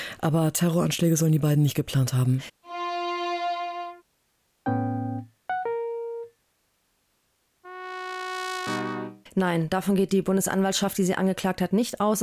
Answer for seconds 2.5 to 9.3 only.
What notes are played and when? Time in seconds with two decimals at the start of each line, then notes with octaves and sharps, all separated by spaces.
2.70 F4
4.66 A2 B3 C#4 G5
5.49 F#5
5.65 A#4
7.66 F#4
8.67 B2 G3 D#4